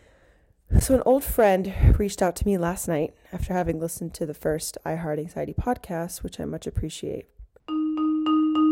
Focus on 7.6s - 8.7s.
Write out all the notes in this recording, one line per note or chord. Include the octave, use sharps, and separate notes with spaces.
D#4
D#4
D#4
D#4